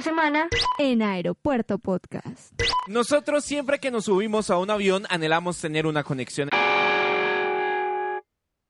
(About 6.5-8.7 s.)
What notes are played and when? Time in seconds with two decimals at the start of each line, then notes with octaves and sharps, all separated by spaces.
6.53 F#4 G#4 D5